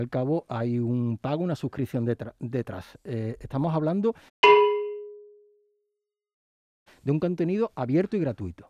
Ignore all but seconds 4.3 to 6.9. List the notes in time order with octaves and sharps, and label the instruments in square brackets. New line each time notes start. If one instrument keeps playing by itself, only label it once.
[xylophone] G#4 B5 C7 D#7 F#7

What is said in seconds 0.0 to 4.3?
al cabo hay un pago, una suscripción detrás. Eh, estamos hablando